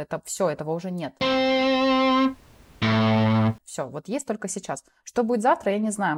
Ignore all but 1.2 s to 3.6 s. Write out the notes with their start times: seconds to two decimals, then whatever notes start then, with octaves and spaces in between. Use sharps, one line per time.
1.21 C4
2.82 A2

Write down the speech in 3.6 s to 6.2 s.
Все, вот есть только сейчас. Что будет завтра, я не знаю.